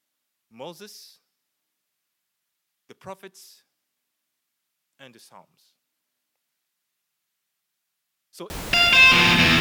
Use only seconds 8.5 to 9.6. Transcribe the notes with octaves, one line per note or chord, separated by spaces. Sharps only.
F5
C5
F3 B3
E2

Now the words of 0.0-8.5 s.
Moses, the prophets, and the Psalms. So